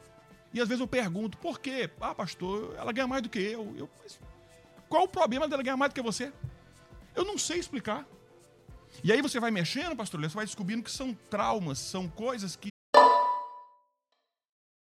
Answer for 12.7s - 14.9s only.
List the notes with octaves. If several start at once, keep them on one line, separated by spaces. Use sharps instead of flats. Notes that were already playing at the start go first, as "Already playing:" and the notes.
D5 B5